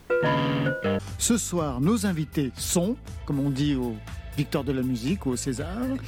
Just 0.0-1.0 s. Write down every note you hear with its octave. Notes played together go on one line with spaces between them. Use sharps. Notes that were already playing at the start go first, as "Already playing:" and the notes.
F4 B4
D#2 C#3 E4 D#5 B5
C5
G2 A#4 D#5